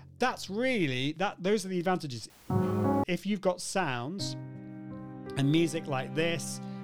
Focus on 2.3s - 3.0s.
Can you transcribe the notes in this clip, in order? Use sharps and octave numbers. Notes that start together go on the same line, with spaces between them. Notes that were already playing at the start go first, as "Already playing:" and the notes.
G#2 F#3
C#4